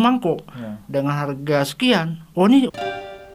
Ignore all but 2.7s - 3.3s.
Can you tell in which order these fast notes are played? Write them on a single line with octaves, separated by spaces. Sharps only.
D5 F5 G4